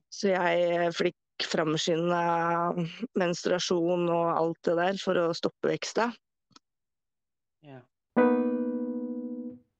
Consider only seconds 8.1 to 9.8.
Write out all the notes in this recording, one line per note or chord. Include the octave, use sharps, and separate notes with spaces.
A#3 B3 D#4 B4